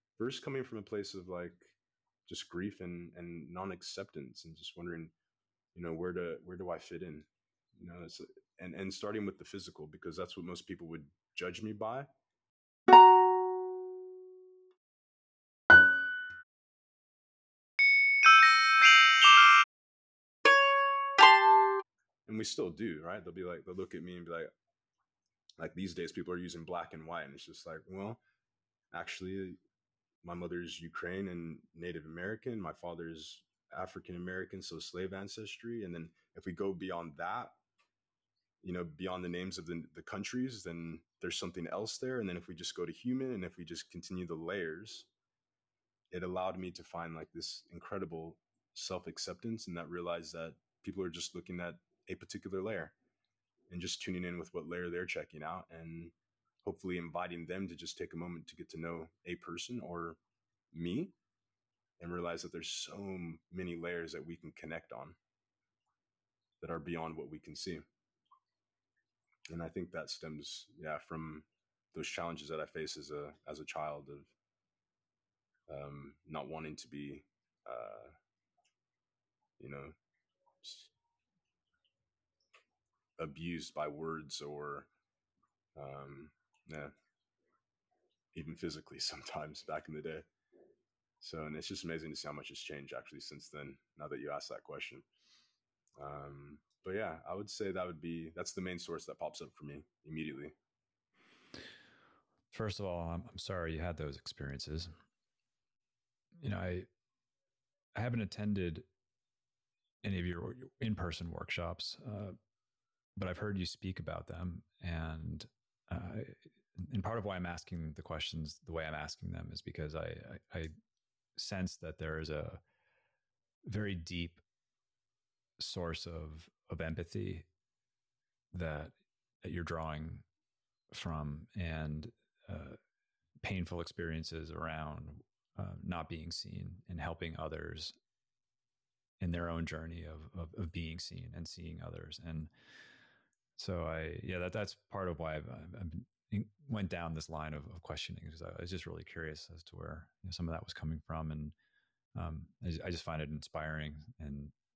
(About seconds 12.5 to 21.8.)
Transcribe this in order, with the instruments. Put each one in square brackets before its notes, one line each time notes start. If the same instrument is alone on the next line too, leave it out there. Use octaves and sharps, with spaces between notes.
[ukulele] F#4 A#5
[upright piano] F#6
[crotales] C#7
E6 G6 D#7
E6 A#6
G6 C7 D7 D#7 F7 F#7
D6 E7 F7 G7
F6
[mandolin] C#5
G4 A5 C6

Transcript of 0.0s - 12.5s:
first coming from a place of like just grief and and non-acceptance and just wondering you know where to where do i fit in you know it's and and starting with the physical because that's what most people would judge me by